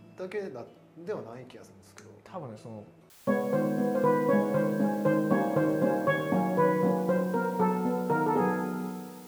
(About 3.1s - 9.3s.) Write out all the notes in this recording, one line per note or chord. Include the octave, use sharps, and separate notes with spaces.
G#3 B3 C#5
D#3 C5
G#3 B3
C5
D#3 B4
G#3 C#4 C#5
D#3 C5
G#3 C#4
D#3 C5
G3 A#3 C#4 C#5
D#3 C5
G3 A#3 C#4 C5
D#3 C#5
F#3 A#3 C#4
D#3 B4
F#3 A#3 C#4
F#3 C5
B3 A#4
F#3 A4
B3
D#3 A#4
A4
F#3 B3 G#4